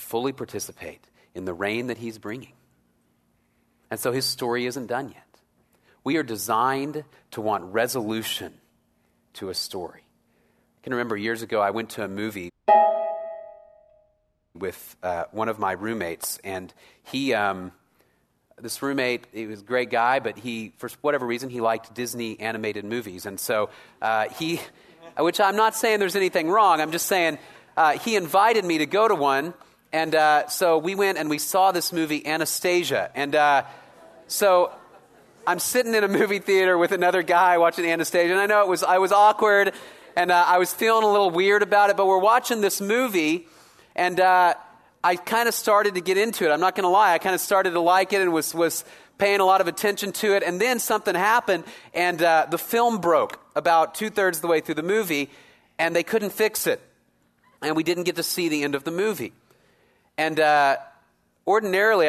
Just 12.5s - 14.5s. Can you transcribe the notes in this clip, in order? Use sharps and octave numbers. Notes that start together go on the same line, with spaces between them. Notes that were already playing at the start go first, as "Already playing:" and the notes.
D#5 E5 G#5